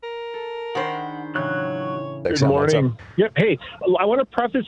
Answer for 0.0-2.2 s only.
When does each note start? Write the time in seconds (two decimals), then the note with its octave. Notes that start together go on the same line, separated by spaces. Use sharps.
0.03 A#4
0.34 A4
0.75 D#3 D4 G#4 C5 F#5 B5
1.35 A2 C#3 E3 F#3 C#5 F#6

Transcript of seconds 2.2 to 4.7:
XM. Good morning. Yep. Hey, I want to preface